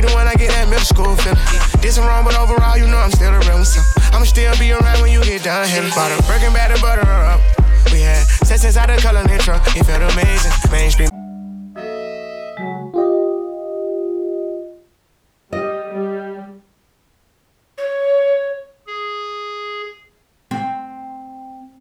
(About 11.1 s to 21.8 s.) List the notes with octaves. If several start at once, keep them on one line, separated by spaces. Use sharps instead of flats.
D2 G3 E5
F3 A#3 F#4 A4 D#5 E5
C#3 F#3 G#3
F4 G4 D#5
G3 D#5
G3
C#5
G#4
C4